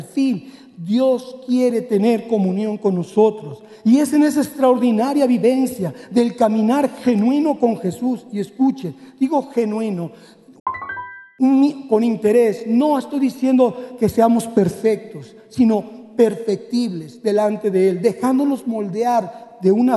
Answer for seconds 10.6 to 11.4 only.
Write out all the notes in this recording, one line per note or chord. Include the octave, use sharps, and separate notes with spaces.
C6
B6
C#6
G6
B5